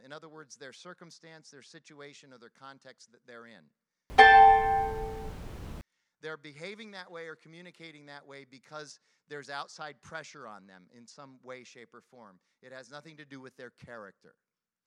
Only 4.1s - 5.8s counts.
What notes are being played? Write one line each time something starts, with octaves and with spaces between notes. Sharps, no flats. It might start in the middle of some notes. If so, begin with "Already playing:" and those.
A4 G5 A5 C6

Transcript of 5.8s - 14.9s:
They're behaving that way or communicating that way because there's outside pressure on them in some way, shape, or form. It has nothing to do with their character.